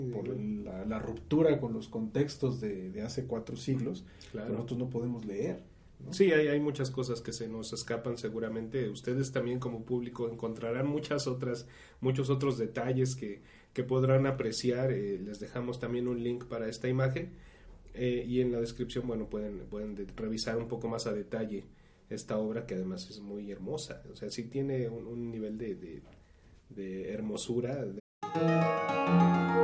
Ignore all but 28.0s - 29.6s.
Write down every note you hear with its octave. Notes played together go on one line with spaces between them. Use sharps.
G#4
E3
D#5
C#5
F#5
C#4
F2
G#4
F5
A#4